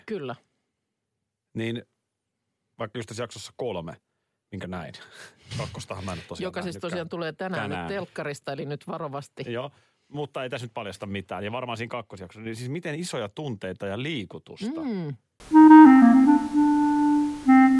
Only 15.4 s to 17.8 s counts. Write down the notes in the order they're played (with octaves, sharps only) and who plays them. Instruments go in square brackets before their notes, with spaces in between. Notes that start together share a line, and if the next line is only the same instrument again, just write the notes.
[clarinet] D#4
D#4
C4
A#3
C4
D4
D4
C4